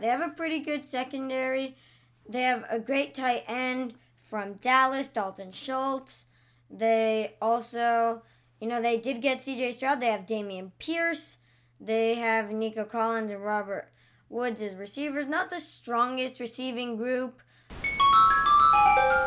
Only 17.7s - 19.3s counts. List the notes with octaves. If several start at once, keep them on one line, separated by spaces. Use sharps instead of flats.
C#7
C#6
E6
G#6
D6
E6
G#5
G5
C5
F6